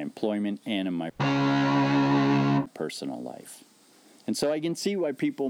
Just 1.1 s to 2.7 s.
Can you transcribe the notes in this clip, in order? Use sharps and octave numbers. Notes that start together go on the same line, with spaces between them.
C#2 C#4